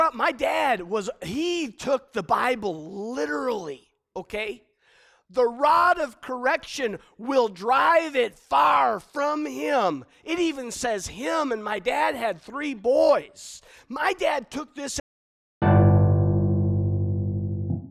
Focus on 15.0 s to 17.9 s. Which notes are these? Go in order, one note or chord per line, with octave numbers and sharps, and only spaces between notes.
G1 A2 D5 F#5 A5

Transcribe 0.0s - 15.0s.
up, my dad was, he took the Bible literally, okay? The rod of correction will drive it far from him. It even says him, and my dad had three boys. My dad took this